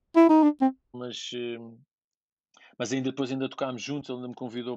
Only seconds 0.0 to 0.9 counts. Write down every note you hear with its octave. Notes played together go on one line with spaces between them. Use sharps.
E4
D#4
D4
C4